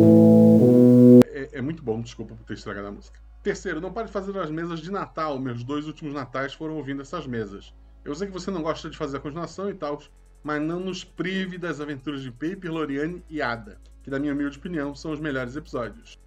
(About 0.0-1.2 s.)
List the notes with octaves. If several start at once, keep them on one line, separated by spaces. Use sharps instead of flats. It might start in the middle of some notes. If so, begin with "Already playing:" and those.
Already playing: A2 E3
B2